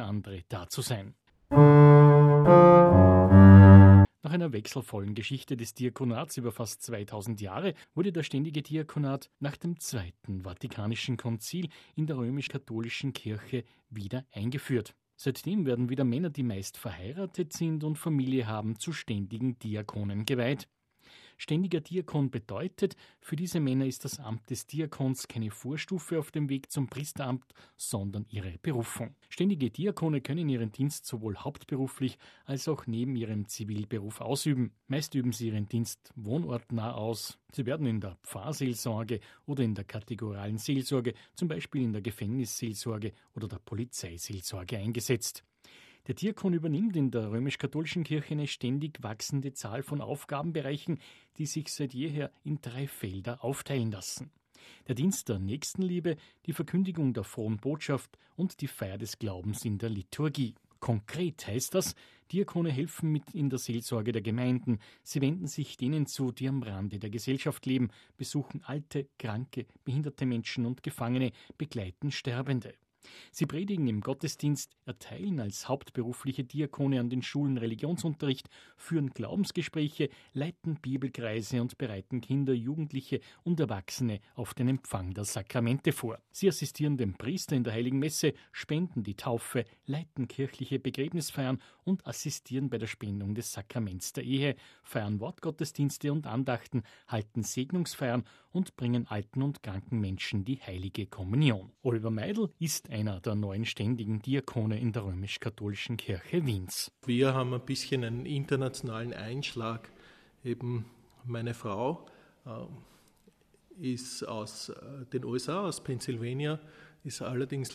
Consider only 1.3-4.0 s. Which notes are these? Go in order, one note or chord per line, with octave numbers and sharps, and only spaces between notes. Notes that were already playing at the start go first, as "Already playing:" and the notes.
D3
F3
F#2
G2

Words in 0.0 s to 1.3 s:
andere da zu sein.